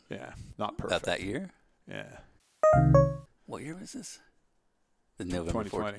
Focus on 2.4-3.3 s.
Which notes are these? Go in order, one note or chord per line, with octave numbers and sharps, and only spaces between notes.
D#5
C2 C3 D#3 F5
C#5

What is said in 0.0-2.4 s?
Yeah, not About perfect. that year? Yeah,